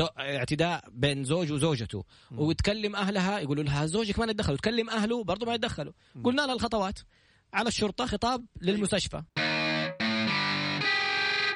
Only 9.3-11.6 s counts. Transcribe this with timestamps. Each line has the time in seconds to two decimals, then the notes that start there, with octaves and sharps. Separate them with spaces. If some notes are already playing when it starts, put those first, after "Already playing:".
9.37 D#2
10.00 A2
10.27 D3 G3
10.81 G4 G#4